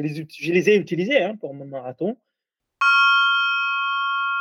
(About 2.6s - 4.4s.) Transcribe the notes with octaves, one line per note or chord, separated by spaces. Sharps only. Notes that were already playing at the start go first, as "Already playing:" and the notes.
C#6 F6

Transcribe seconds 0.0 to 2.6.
les, je les ai utilisés hein, pour mon marathon.